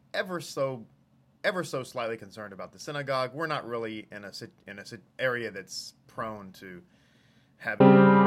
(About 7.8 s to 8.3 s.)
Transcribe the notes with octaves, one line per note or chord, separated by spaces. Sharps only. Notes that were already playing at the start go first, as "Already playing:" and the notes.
Already playing: C#3 G3 C4 G4